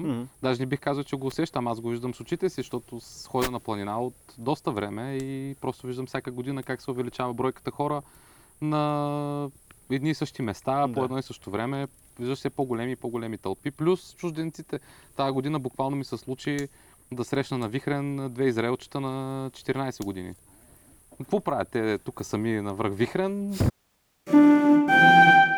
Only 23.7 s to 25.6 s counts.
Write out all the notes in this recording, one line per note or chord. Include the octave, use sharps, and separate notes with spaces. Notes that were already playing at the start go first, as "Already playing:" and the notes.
D4
G5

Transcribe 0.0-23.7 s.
Мгм. Даже не бих казал, че го усещам. Аз го виждам с очите си, защото ходя на планина от доста време и просто виждам всяка година как се увеличава бройката хора на едни и същи места, Да. по едно и също време. Виждаш все по-големи и по-големи тълпи. Плюс чужденците. Тая година буквално ми се случи да срещна на Вихрен две израелчета на 14 години. Какво правят те тук сами на връх Вихрен?